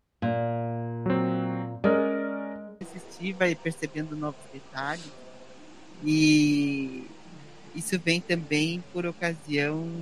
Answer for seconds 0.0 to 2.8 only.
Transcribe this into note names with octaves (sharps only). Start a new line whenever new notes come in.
A#2
F#3 C4
G#3 C#4 A#4 D5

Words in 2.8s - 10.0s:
assistir, vai percebendo novos detalhes. E isso vem também por ocasião